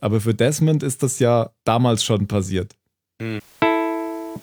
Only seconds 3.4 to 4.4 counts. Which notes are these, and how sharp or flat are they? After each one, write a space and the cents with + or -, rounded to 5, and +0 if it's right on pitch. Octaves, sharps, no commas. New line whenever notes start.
E4 +0 A4 +0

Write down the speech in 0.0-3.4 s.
Aber für Desmond ist das ja damals schon passiert. Mhm.